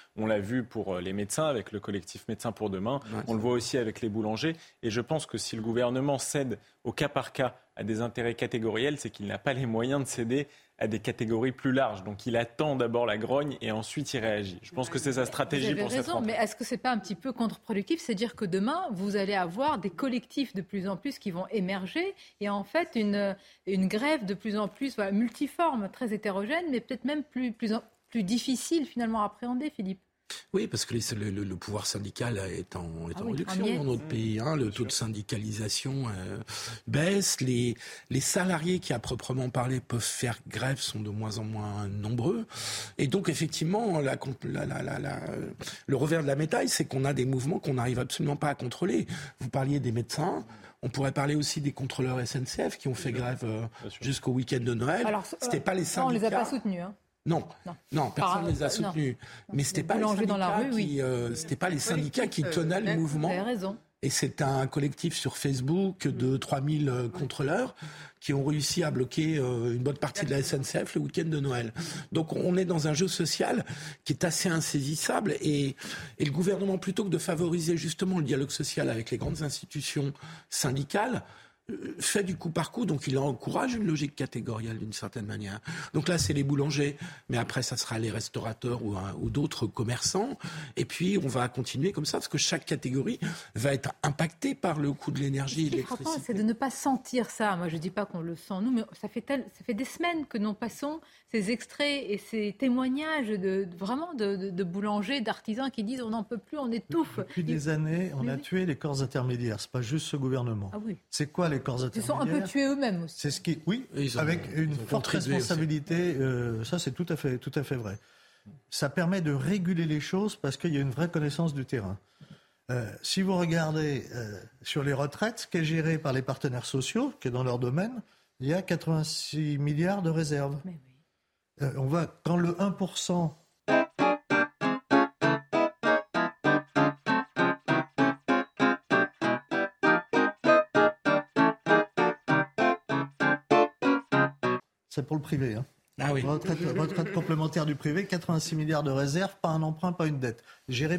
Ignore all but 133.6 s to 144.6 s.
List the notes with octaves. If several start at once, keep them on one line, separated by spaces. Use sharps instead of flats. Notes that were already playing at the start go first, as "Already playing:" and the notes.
G#3 C4 E4
F#3 A#3 D4 F4 G#4
B2 G3 A#3 D4
E3 G#3 C4
A3 C#4 F4 G#4 C#5
C#3 E3 A3
G#3 B3 E4
A#3 D#4 G#4 C#5
F3 G#3 B3 E4
D3 G3 B3 D#4
D3 F3 G#3 C#4 F4
F#3 A3 C4
C3 F3 G#3 C#4
C3 D#3 F#3 B3 E4
C3 E3 A3 C#4
G#3 C4 F4 G#4 C#5
G#3 C4 F4
B2 F#3 A3 D4 G4
B2 G#3 C#4 E4
G3 B3 E4
F3 A#3 D#4 G4
G#3 C4 D#4 F#4 A#4
B3 E4 A4 C5 D#5
A#2 F3 A#3 D#4 G#4
D#3 G3 A#3 D4
E3 A3 C#4 E4 A4
E3 G3 A#3 D#4 G#4
F3 A#3 D4 F#4 A4
C3 D#3 G3
A3 C4 F4
C#3 E3 A3
D3 F3 G#3 C4
A3 D4 F4 A4
A#3 C#4 F#4 B4
C#3 F3 G#3 C4
B2 F#3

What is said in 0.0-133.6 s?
On l'a vu pour euh, les médecins avec le collectif Médecins pour demain. On le voit aussi avec les boulangers. Et je pense que si le gouvernement cède au cas par cas à des intérêts catégoriels, c'est qu'il n'a pas les moyens de céder à des catégories plus larges. Donc il attend d'abord la grogne et ensuite il réagit. Je pense que c'est sa stratégie vous avez pour raison, Mais est-ce que c'est pas un petit peu contre-productif? C'est dire que demain vous allez avoir des collectifs de plus en plus qui vont émerger et en fait une, une grève de plus en plus multiforme, très hétérogène, mais peut-être même plus, plus, plus difficile finalement à appréhender, Philippe. Oui, parce que le, pouvoir syndical est en, est ah en réduction dans notre pays. Hein, le taux de syndicalisation euh, baisse. Les, les salariés qui, à proprement parler, peuvent faire grève sont de moins en moins nombreux. Et donc, effectivement, la, la, le revers de la médaille, c'est qu'on a des mouvements qu'on n'arrive absolument pas à contrôler. Vous parliez des médecins. On pourrait parler aussi des contrôleurs SNCF qui ont fait grève euh, jusqu'au week-end de Noël. C'était pas les syndicats. on les a pas soutenus. Hein. Non, non, personne ne les a soutenus. Mais c'était pas les syndicats dans la rue, qui, euh, c'était pas les syndicats qui tenaient le mouvement. Vous avez raison. Et c'est un collectif sur Facebook de 3000 euh, contrôleurs qui ont réussi à bloquer euh, une bonne partie de la SNCF le week-end de Noël. Donc on est dans un jeu social qui est assez insaisissable et, et le gouvernement, plutôt que de favoriser justement le dialogue social avec les grandes institutions syndicales, fait du coup par coup, donc il encourage une logique catégorielle d'une certaine manière. Donc là, c'est les boulangers, mais après, ça sera les restaurateurs ou, ou d'autres commerçants. Et puis, on va continuer comme ça, parce que chaque catégorie va être impactée par le coût de l'énergie et de l'électricité. C'est de ne pas sentir ça. Moi, je ne dis pas qu'on le sent, nous, mais ça fait, ça fait des semaines que nous passons ces extraits et ces témoignages de, vraiment de, boulangers, d'artisans qui disent on n'en peut plus, on étouffe. Depuis des années, on a tué les corps intermédiaires. C'est pas juste ce gouvernement. Ah oui. C'est quoi les corps intermédiaires Ils sont un peu tués eux-mêmes aussi. C'est ce qui, oui, avec une forte responsabilité. Euh, ça, c'est tout à fait, tout à fait vrai. Ça permet de réguler les choses parce qu'il y a une vraie connaissance du terrain. Euh, si vous regardez euh, sur les retraites, ce qui est géré par les partenaires sociaux, qui est dans leur domaine, il y a 86 milliards de réserves. Mais oui. Euh, on va, quand le 1%,